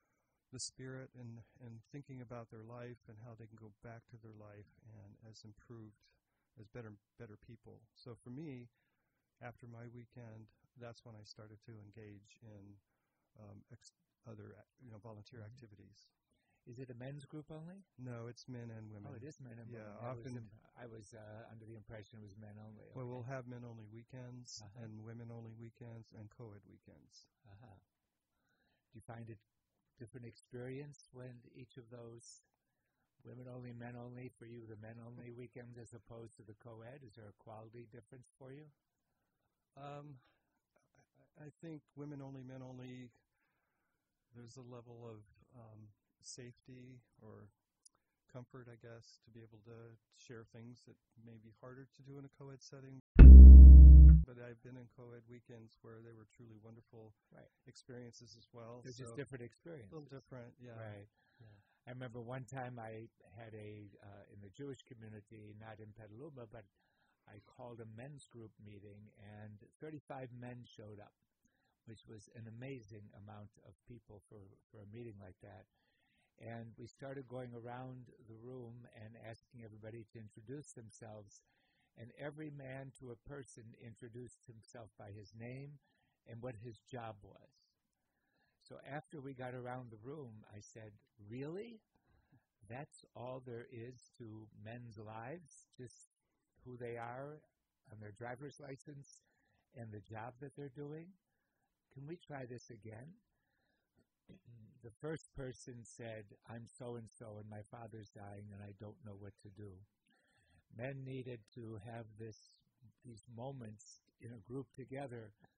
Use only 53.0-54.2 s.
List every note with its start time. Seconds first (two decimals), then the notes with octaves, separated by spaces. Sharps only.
53.19 C2 D#3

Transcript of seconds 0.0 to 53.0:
the spirit and, and thinking about their life and how they can go back to their life and as improved as better better people. So for me, after my weekend, that's when I started to engage in um, ex- other you know volunteer mm-hmm. activities. Is it a men's group only? No, it's men and women. Oh, it is men and yeah, women. Yeah, often I was, uh, under the impression it was men only. Okay. Well, we'll have men only weekends uh-huh. and women only weekends and co-ed weekends. Uh-huh. Do you find it different experience when each of those women only, men only for you, the men only weekends as opposed to the co-ed? Is there a quality difference for you? Um, I think women only, men only. There's a level of um, safety or comfort, I guess, to be able to share things that may be harder to do in a co-ed setting.